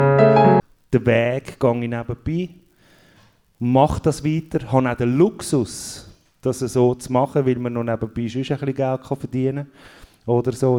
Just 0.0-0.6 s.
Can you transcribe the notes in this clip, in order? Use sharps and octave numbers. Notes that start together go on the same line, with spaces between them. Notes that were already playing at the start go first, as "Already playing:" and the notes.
Already playing: C#3
A3 E5
G#5
F#3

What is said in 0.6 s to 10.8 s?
den Weg gehe ich nebenbei, mache das weiter, habe auch den Luxus, das so zu machen, weil man noch nebenbei schon ein bisschen Geld kann verdienen kann. Oder so.